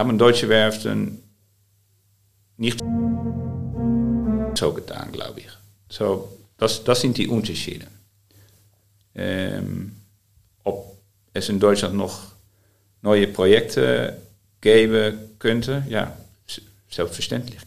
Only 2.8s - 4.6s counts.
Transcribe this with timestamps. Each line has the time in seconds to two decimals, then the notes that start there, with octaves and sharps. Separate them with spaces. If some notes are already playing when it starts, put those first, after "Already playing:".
Already playing: G1 F2 C3 A#3
3.73 C2 C3 A#3
4.25 A3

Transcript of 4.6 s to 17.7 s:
so getan, glaube ich. So, das, das sind die Unterschiede. Ähm, ob es in Deutschland noch neue Projekte geben könnte, ja, selbstverständlich,